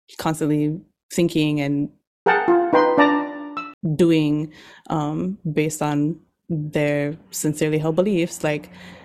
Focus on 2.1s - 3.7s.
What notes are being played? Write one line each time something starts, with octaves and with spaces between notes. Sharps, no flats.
G#4 A#4 F#5 G5 A5
F4
D#4 B4 G5 C6
D4 D5 A5 A#5
E6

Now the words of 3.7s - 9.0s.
doing um based on their sincerely held beliefs like